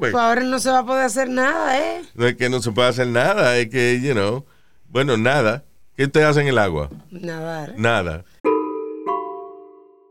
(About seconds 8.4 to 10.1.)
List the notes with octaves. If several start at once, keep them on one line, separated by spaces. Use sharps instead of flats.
D#4 F#4 G4 A4 A#4 B5
F#4 G4 F5 B5 C#6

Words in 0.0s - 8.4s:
Pues ahora no se va a poder hacer nada, ¿eh? No es que no se pueda hacer nada, es que, you know, bueno, nada. ¿Qué usted hace en el agua? Nadar. Nada.